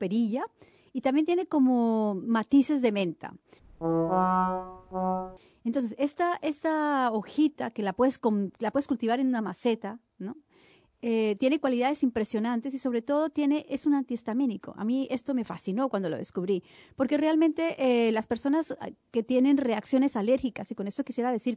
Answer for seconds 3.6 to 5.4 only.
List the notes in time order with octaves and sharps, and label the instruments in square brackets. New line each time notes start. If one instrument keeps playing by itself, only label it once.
[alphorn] E3
F#3
F#3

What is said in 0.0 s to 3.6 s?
perilla, y también tiene como matices de menta.